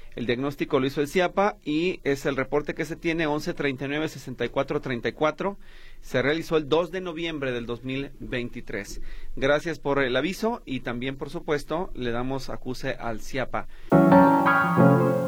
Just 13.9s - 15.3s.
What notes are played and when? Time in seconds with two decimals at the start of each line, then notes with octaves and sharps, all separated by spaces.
13.92 C#2 E3 F#3 C#4 F#4 E5
14.12 C#4 D5 G5 A5 A#5
14.46 G5 B5 C#6 D#6 F6 G#6
14.64 F3
14.77 C3 F3 A3 C#4
15.00 C5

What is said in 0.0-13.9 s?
El diagnóstico lo hizo el CIAPA y es el reporte que se tiene 1139-6434. Se realizó el 2 de noviembre del 2023. Gracias por el aviso y también, por supuesto, le damos acuse al CIAPA.